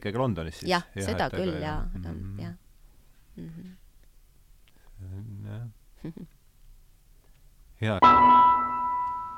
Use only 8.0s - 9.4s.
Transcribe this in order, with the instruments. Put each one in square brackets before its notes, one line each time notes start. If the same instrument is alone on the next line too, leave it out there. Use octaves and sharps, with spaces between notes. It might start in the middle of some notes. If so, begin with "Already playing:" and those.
[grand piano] B5 E6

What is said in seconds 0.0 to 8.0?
ikkagi Londonis siis? jah ja,, seda et, küll jaa, jah. ja